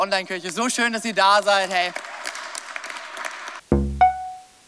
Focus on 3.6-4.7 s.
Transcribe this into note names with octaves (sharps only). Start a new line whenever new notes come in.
C#2
F#5